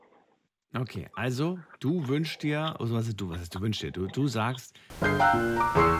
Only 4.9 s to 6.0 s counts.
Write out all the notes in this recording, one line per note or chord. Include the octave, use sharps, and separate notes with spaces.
G1 G#4 G6 C7
F5 G5 A#5 E6 F#6
A#2
A#5 D6
E2 G#4 C6 C#6 E6 C7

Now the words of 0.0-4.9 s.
Okay, also du wünschst dir, also was ist du, was ist du wünschst dir? Du, du sagst,